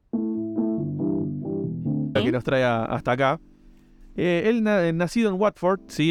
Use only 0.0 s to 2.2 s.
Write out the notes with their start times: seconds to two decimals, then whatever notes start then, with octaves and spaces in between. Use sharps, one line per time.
0.13 A3 E4
0.35 A2
0.56 A3 E4
0.78 G1
0.99 G2 E3 G3
1.20 G1
1.42 G2 E3 G3
1.63 E1
1.85 D2 D3 A3 C4